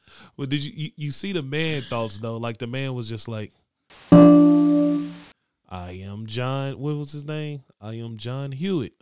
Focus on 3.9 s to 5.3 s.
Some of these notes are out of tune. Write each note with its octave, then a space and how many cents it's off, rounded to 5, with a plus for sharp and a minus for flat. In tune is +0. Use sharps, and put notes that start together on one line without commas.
F3 -25 D4 -5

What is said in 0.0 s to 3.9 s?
Well, did you, you you see the man thoughts though? Like the man was just like,